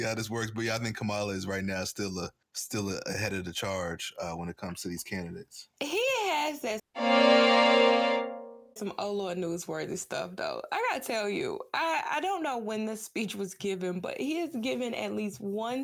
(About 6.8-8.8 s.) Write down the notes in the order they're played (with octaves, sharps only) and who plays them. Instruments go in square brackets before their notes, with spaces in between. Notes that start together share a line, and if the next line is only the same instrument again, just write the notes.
[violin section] A#3 C4 A#4 C#5 D5 F5